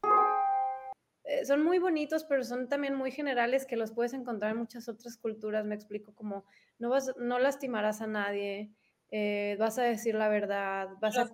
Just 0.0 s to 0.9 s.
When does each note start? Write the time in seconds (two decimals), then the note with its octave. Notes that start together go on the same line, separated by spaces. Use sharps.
0.03 G#4
0.10 C5
0.17 G5